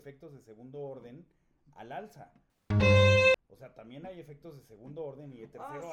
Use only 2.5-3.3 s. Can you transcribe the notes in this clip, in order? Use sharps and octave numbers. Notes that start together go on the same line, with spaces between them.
G#2
G2 C5